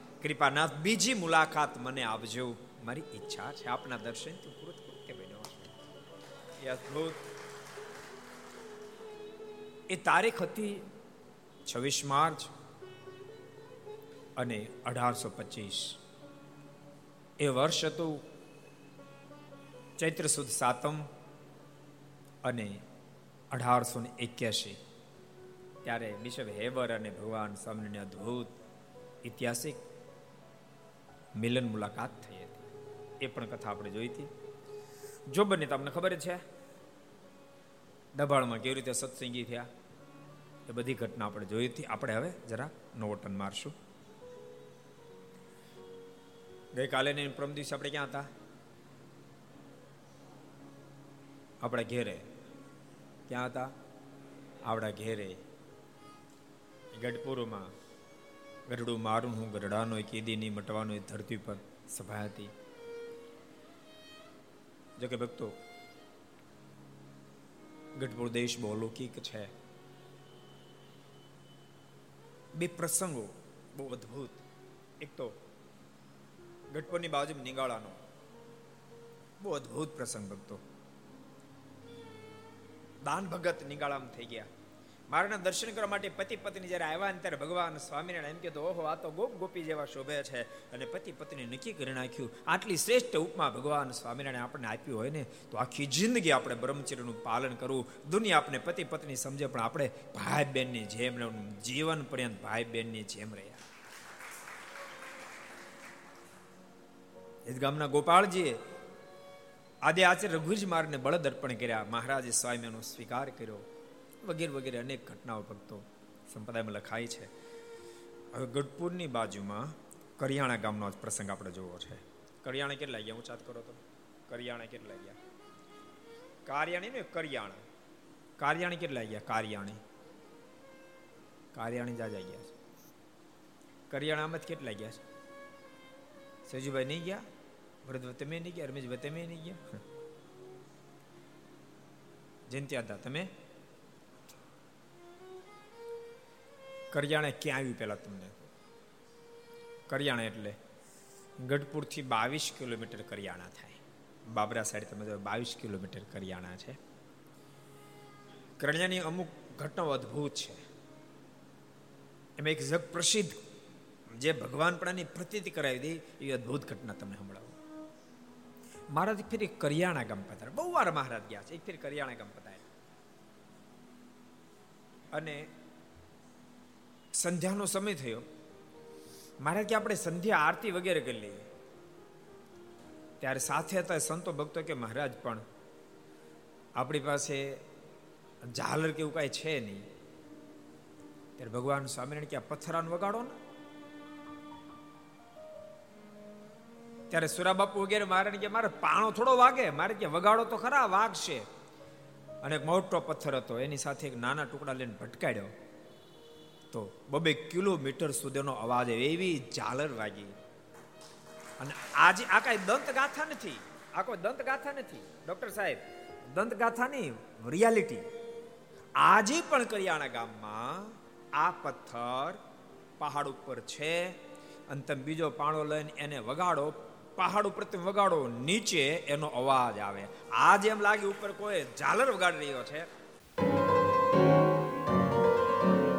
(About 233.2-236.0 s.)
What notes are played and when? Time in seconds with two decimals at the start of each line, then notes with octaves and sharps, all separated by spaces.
233.38 G2 E3 G#3 C#4 B4
233.57 C5
233.68 B4
233.75 C5
233.93 C5
234.12 D#3 G#3 C#4 F#4 C#5
234.87 F2 C#3 F#3 A#3 D5
235.11 A#4
235.24 B4
235.37 C5
235.49 C#5
235.60 D3 F#3 A3 C4 D5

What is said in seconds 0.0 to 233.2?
કૃપાનાથ, બીજી મુલાકાત મને આપજો. મારી ઈચ્છા છે આપના દર્શનથી પૂરું એ અદભુત. એ તારીખ હતી છવ્વીસ માર્ચ અને અઢારસો પચીસ. એ વર્ષ હતું ચૈત્ર સુદ સાતમ અને અઢારસો ને એક્યાસી ત્યારે બિશપ હેબર અને ભગવાન સ્વામીની અદ્ભુત ઐતિહાસિક મિલન મુલાકાત થઈ હતી. એ પણ કથા આપણે જોઈ હતી. જો બને તમને ખબર છે? દબાણમાં કેવી રીતે સત્સંગી થયા? એ બધી ઘટના આપણે જોઈ હતી. આપણે હવે જરા નોટન મારશું. ગઈકાલે ને પ્રમ દિવસે આપણે ક્યાં હતા? આપણા ઘેરે. ક્યાં હતા? આપણા ઘેરે. ગઢપુરમાં ગઢડું મારું, હું ગઢડાનો કીદી નહીં મટવાનો ધરતી પર સભા હતી. જો કે ભક્તો, ગઢપુર દેશ બહુ અલૌકિક છે. બે પ્રસંગો બહુ અદ્ભુત. એક તો ગઢપુરની બાજુ નિગાળાનો બહુ અદ્ભુત પ્રસંગ ભક્તો. દાન ભગત નિગાળામાં થઈ ગયા. મારાના દર્શન કરવા માટે પતિ પત્ની જ્યારે આવ્યા ને ત્યારે ભગવાન સ્વામિનારાયણ એમ કીધું ઓહો, આ તો ગોપ ગોપી જેવા શોભે છે. અને પતિ પત્ની નક્કી કરી નાખ્યું, આટલી શ્રેષ્ઠ ઉપમા ભગવાન સ્વામિનારાયણ આપણને આપ્યું હોય ને, તો આખી જિંદગી આપણે બ્રહ્મચર્યનું પાલન કરવું. દુનિયા આપણે પતિ પત્ની સમજે, પણ આપણે ભાઈ બહેનની જેમ જીવન પર્યંત ભાઈ બહેનની જેમ રહ્યા. ગામના ગોપાળજીએ આદે આચાર્ય રઘુજ માર્ગને બળદ અર્પણ કર્યા. મહારાજે સ્વામીનો સ્વીકાર કર્યો. વગેરે વગેરે અનેક ઘટનાઓ ભક્તો સંપ્રદાયમાં લખાય છે. હવે ગઢપુરની બાજુમાં કરિયાણા ગામનો જ પ્રસંગ આપણે જોવો છે. કરિયાણા કેટલા ગયા? ઊંચાત કરો તો. કરિયાણા કેટલા ગયા? કાર્યાણી ને કરિયાણા. કાર્યાણી કેટલા ગયા? કાર્યાણી. કાર્યાણી જાજા ગયા છે. કરિયાણામાં જ કેટલા ગયા છે? સજુભાઈ નહીં ગયા? વૃદ્ધ તમે નહીં ગયા? રમેશભાઈ તમે નહીં ગયા? જયંત્યા હતા તમે? કરિયાણા ક્યાં આવ્યું પહેલાં તમને? કરિયાણા એટલે ગઢપુરથી બાવીસ કિલોમીટર કરિયાણા થાય. બાબરા સાઈડ તમે જો બાવીસ કિલોમીટર કરિયાણા છે. કરિયાની અમુક ઘટનાઓ અદ્ભુત છે. એમાં એક જગ પ્રસિદ્ધ જે ભગવાન પણાની પ્રતીતિ કરાવી દે એ અદ્ભુત ઘટના તમને સંભળાવું. મહારાજ ફેર કરિયાણા ગામ પધાર બહુ વાર મહારાજ ગયા છે, એક ફેર કરિયાણા ગામ પધાર અને સંધ્યાનો સમય થયો. મારે કે આપણે સંધ્યા આરતી વગેરે કરી લઈએ. ત્યારે સાથે હતા સંતો ભક્તો કે મહારાજ પણ આપણી પાસે ઝાલર કેવું કાંઈ છે નહીં. ત્યારે ભગવાન સ્વામિનારાયણ કે પથ્થરાન વગાડો ને. ત્યારે સુરાબાપુ વગેરે મારે કે મારે પાણો થોડો વાગે, મારે કે વગાડો તો ખરા, વાગશે. અને એક મોટો પથ્થર હતો, એની સાથે એક નાના ટુકડા લઈને ભટકાડ્યો. તો બબે કિલોમીટર સુધીનો અવાજ એવી ઝાલર વાગી. અને આજે આ કાંઈ દંત ગાથા નથી. આ કોઈ દંત ગાથા નથી. ડોક્ટર સાહેબ દંત ગાથાની રિયાલિટી. આજે પણ કરિયાણા ગામમાં આ પથ્થર પહાડ ઉપર છે. અને તમે બીજો પાણો લઈને એને વગાડો, પહાડ ઉપર તમે વગાડો, નીચે એનો અવાજ આવે. આજે એમ લાગે ઉપર કોઈ ઝાલર વગાડી રહ્યો છે.